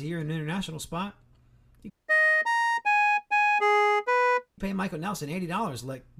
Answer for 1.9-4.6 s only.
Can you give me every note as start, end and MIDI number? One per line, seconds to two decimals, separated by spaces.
2.09 2.41 75
2.46 2.77 82
2.85 3.17 80
3.31 3.58 80
3.61 3.99 68
4.07 4.37 71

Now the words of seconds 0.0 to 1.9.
year in an international spot. You